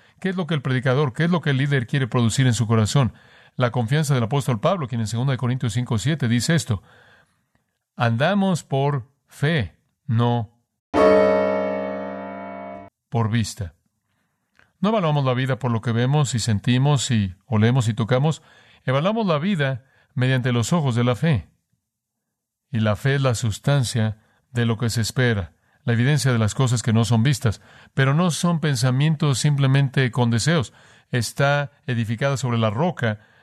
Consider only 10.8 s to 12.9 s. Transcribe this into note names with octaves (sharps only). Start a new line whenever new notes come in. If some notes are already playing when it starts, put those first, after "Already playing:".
G2 C#4 A4 D#5 C#6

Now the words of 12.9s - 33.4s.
por vista. No evaluamos la vida por lo que vemos y sentimos y olemos y tocamos. Evaluamos la vida mediante los ojos de la fe. Y la fe es la sustancia de lo que se espera, la evidencia de las cosas que no son vistas. Pero no son pensamientos simplemente con deseos. Está edificada sobre la roca